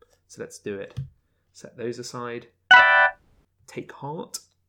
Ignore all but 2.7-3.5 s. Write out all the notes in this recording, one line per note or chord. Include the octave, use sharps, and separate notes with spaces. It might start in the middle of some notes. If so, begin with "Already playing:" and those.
D5 E5 F#5 G5 B5